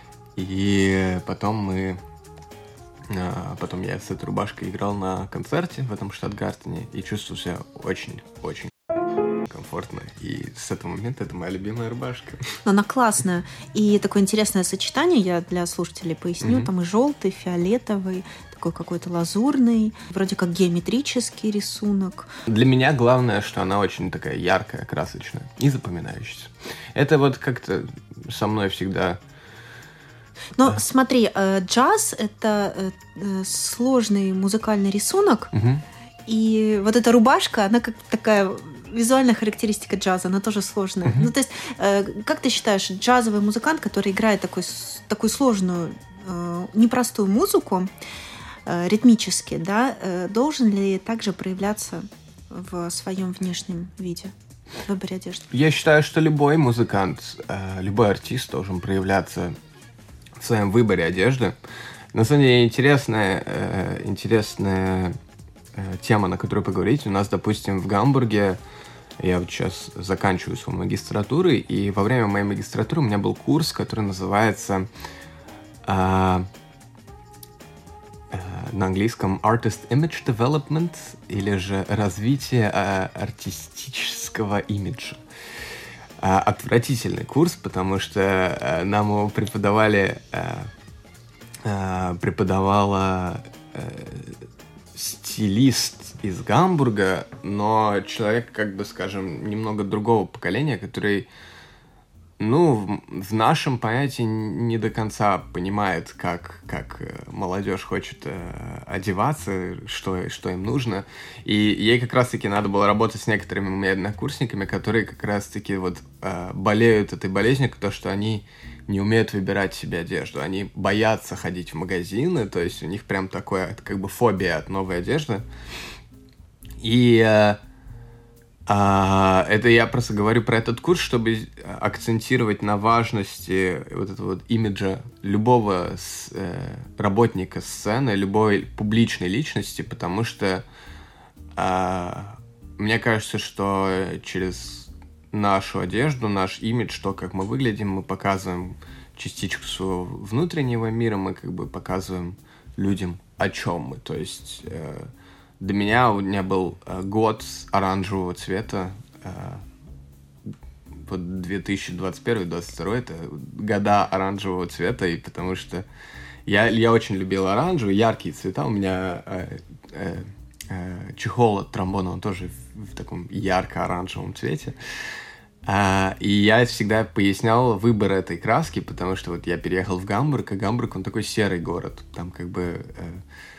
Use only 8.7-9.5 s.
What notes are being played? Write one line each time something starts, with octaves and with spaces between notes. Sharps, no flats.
E4
C3 E3 A3 F4
G#4